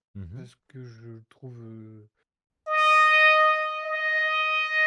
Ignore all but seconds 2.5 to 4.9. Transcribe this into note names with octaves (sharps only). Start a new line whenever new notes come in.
D#5
D#5